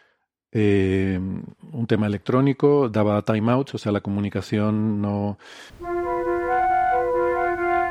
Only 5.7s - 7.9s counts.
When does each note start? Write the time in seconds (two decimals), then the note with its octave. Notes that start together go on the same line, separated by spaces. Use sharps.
5.80 F4
6.02 B4
6.25 F4
6.47 F#5
6.68 F4
6.90 B4
7.12 F4
7.35 F#5
7.57 F4